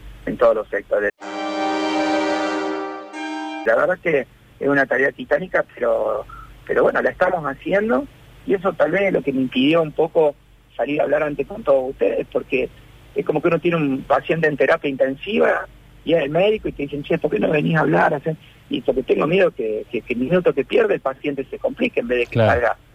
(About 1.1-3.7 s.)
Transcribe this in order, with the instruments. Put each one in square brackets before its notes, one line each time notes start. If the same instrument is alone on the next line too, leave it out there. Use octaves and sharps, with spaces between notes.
[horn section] G#2 G3 G4 [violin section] D#4 D5 G5
[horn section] D#4 E4 G5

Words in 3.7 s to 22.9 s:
La verdad que es una tarea titánica, pero, pero bueno, la estamos haciendo y eso tal vez es lo que me impidió un poco salir a hablar antes con todos ustedes, porque es como que uno tiene un paciente en terapia intensiva y es el médico y te dicen, che, ¿por qué no venís a hablar? y porque tengo miedo que, que, el minuto que pierde el paciente se complique en vez de que salga